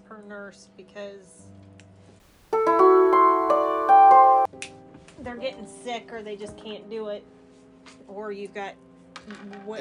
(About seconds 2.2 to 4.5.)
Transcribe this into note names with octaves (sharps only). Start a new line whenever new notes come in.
A4
E4
F#4
C6
D5
G5
C5